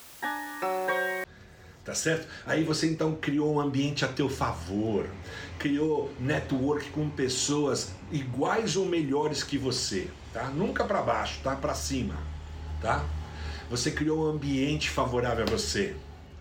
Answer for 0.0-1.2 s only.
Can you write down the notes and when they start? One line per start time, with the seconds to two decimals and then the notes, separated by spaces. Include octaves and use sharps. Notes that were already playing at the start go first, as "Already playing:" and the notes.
0.22 D4 G#5 A#5
0.62 F#3 E6
0.88 C5 A#5 C#6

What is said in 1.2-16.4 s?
tá certo? Aí você então criou um ambiente a teu favor, criou network com pessoas iguais ou melhores que você, tá? Nunca para baixo, tá? Para cima, tá? Você criou um ambiente favorável a você.